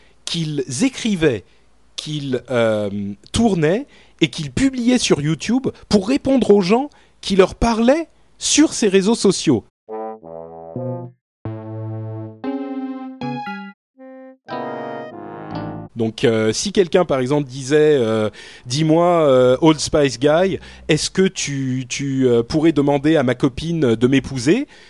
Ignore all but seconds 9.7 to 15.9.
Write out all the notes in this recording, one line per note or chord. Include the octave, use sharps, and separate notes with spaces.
A2
E2
B2 F3
A2
C4 C#4 G#4
C#3 B3 G#5
G3 F6 B6
C4
A#2 C#3 A#3 B3 E4 D#5 G5
C2 G#2 D#3 F4
A1 D4 F4